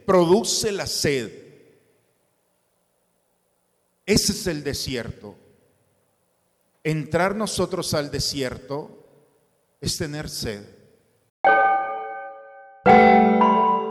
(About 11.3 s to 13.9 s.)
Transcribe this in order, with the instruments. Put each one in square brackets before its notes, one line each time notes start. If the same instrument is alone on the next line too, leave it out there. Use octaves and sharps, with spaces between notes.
[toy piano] A4 C#5 G5
[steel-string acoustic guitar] G3 A3 [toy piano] B4 F#5 G5
[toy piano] B5 C6